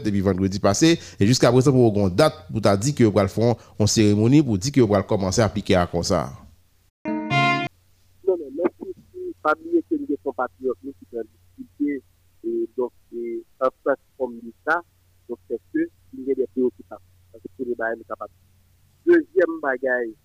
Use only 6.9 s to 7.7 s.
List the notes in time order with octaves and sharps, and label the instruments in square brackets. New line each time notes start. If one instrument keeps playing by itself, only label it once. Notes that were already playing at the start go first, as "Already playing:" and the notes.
[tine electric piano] A3 D#4
[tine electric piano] C#3 [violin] F4